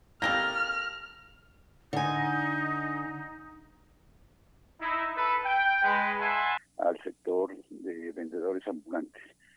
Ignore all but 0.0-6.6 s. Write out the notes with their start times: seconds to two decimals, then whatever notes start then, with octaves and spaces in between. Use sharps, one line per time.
0.22 A#3 G4 A4 F6 A#6
1.93 D3 D#4 G#5
4.80 D#4 E4
5.16 A4 B4 B5
5.44 G5
5.83 G#3 B4
6.20 E5 F#5 G#5 A5 B5 C6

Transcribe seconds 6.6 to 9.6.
al sector de vendedores ambulantes.